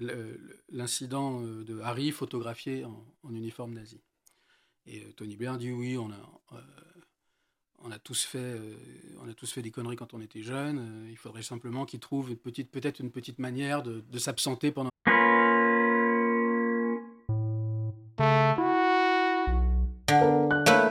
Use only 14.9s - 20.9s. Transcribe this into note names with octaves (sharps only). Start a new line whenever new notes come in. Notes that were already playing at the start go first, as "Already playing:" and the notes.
A#3 C#4 F4 B4
A2
C#3 A3
E4 F#4
B1
D3
B3 A#4 B4
F#6
A3 A#3 E4 B4 C#5 F5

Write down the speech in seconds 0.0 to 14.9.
l'incident euh, de Harry photographié en, uniforme nazi. Et euh, Tony Blair dit oui, on a, euh, on a tous fait, euh, on a tous fait des conneries quand on était jeune. Euh, il faudrait simplement qu'ils trouvent une petite, peut-être une petite manière de, s'absenter pendant